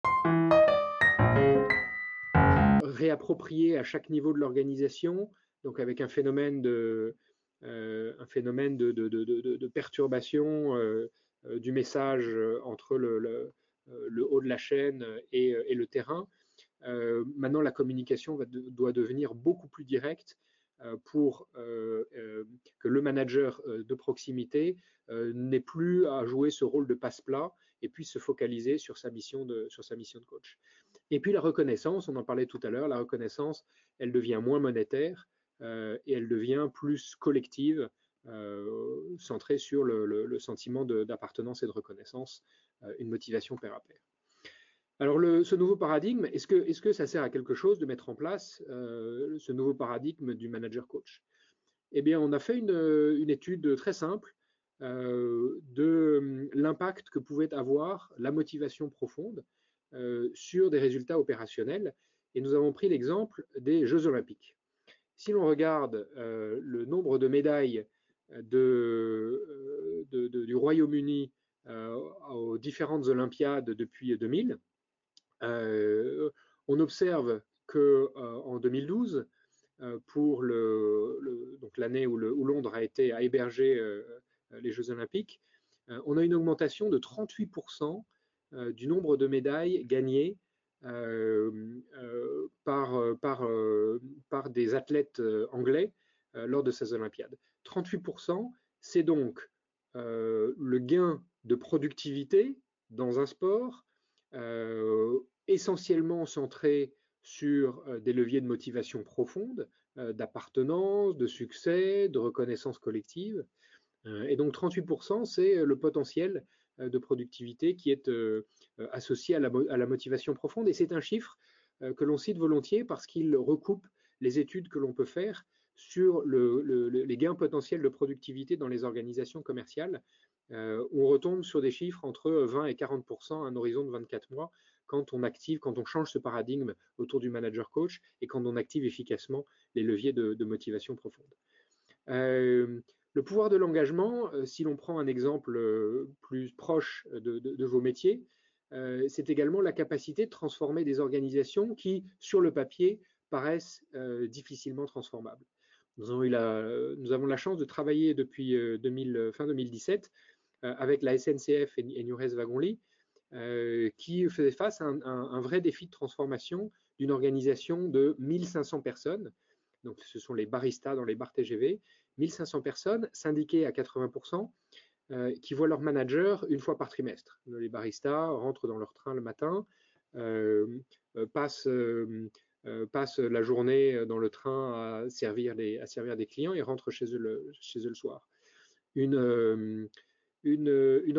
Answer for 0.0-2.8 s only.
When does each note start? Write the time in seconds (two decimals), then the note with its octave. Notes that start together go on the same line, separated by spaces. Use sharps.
0.05 C6
0.25 E3
0.51 D#5
0.68 D5
1.01 A#6
1.19 A#1
1.36 C#3
1.55 C4
1.70 B6
2.35 F#1
2.56 C#2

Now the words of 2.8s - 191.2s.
réapproprié à chaque niveau de l'organisation, donc avec un phénomène de, euh, perturbation euh, du message entre le, haut de la chaîne et, le terrain. maintenant, la communication doit devenir beaucoup plus directe pour que le manager de proximité n'ait plus à jouer ce rôle de passe-plat et puisse se focaliser sur sa mission de, sur sa mission de coach. Et puis la reconnaissance, on en parlait tout à l'heure, la reconnaissance, elle devient moins monétaire euh, et elle devient plus collective, euh, centrée sur le, le, sentiment d'appartenance et de reconnaissance, euh, une motivation pair à pair. Alors, ce nouveau paradigme, est-ce que, ça sert à quelque chose de mettre en place ce nouveau paradigme du manager coach? Eh bien, on a fait une étude très simple euh, de hum, l'impact que pouvait avoir la motivation profonde euh, sur des résultats opérationnels. Et nous avons pris l'exemple des Jeux olympiques. Si l'on regarde euh, le nombre de médailles du Royaume-Uni aux différentes Olympiades depuis 2000, on observe qu'en 2012, pour l'année où, Londres a été euh, les Jeux olympiques, euh, on a une augmentation de 38% euh, du nombre de médailles gagnées par, des athlètes anglais lors de ces Olympiades. 38%, c'est donc le gain de productivité dans un sport essentiellement centré sur des leviers de motivation profonde, d'appartenance, de succès, de reconnaissance collective. Euh, et donc 38%, c'est le potentiel euh, de productivité qui est euh, associé à la, motivation profonde. Et c'est un chiffre que l'on cite volontiers parce qu'il recoupe les études que l'on peut faire sur les gains potentiels de productivité dans les organisations commerciales. On retombe sur des chiffres entre 20 et 40% à un horizon de 24 mois quand on active, quand on change ce paradigme autour du manager coach et quand on active efficacement les leviers de, motivation profonde. Le pouvoir de l'engagement, euh, si l'on prend un exemple euh, plus proche de, vos métiers, euh, c'est également la capacité de transformer des organisations qui, sur le papier, paraissent difficilement transformables. Nous avons, la, chance de travailler depuis fin 2017 avec la SNCF et, et Nures Wagonly, qui faisait face à un, vrai défi de transformation d'une organisation de 1500 personnes donc ce sont les baristas dans les bars TGV, 1500 personnes syndiquées à 80%, euh, qui voient leur manager une fois par trimestre. Les baristas rentrent dans leur train le matin, euh, euh, passent, la journée dans le train à servir, à servir des clients et rentrent chez eux le, chez eux le soir. Une, une,